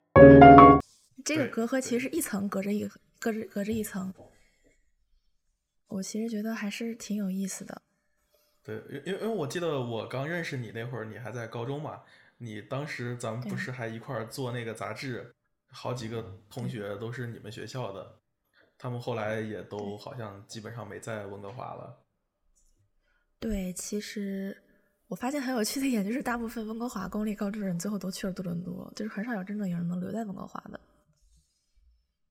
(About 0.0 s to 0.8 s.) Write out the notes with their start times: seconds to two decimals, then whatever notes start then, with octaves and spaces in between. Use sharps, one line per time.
0.16 D#2 C#3 C#5
0.41 F5
0.58 C#6